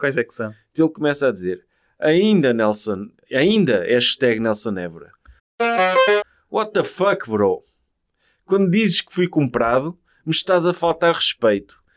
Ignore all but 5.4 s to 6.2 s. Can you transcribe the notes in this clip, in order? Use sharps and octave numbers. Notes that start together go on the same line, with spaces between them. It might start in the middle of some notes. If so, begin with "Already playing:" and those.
A#3
F#3
C5
G#3